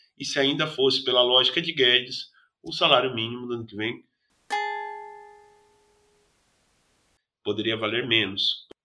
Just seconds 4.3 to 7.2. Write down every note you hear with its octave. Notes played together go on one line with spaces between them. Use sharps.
G#4 A5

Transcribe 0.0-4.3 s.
e se ainda fosse pela lógica de Guedes, o salário mínimo do ano que vem